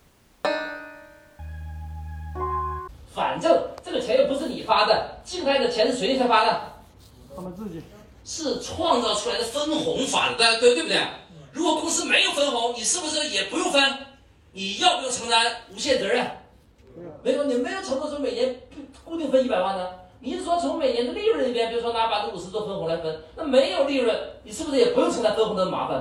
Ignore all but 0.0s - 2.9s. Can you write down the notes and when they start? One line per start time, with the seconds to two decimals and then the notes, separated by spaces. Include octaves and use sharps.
0.45 D4 D#4
1.39 D#2 G#5
2.35 F#4 C6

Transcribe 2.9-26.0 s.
反正这个钱又不是你发的，静态的钱是谁才发的？他们自己。是创造出来的分红发的，对对不对？如果公司没有分红，你是不是也不用分？你要不要承担无限责任？没有，你没有承诺说每年固定分一百万呢？你是说从每年的利润里边，比如说拿百分之五十做分红来分，那没有利润，你是不是也不用承担分红的麻烦？